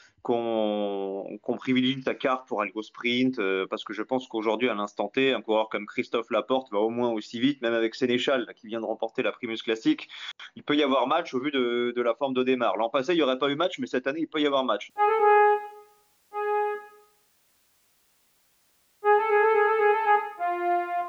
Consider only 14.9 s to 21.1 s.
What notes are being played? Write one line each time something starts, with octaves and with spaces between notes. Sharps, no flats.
G#4
A4
G#4
G#4
G#4
A4
G#4
A4
G#4
A4
G#4
A4
G#4
F4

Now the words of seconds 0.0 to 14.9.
qu'on qu'on privilégie sa carte pour aller au sprint, euh, parce que je pense qu'aujourd'hui, à l'instant T, un coureur comme Christophe Laporte va au moins aussi vite, même avec Sénéchal, qui vient de remporter la Primus Classique. Il peut y avoir match au vu de, de la forme de Desmar. L'an passé, il n'y aurait pas eu match, mais cette année, il peut y avoir match.